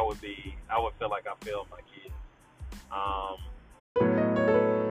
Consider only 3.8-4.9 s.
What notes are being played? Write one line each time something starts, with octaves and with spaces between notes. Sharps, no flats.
B4
A2 F#3 B3 C#5
D#5
C#5
A4
B4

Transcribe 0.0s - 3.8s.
would be I would feel like I failed my kids. Um,